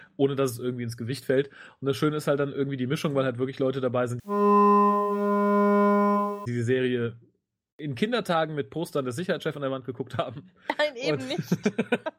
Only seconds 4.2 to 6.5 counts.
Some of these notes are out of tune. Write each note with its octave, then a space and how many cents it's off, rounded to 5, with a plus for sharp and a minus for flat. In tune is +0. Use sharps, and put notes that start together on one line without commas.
G#3 -25
G#3 -30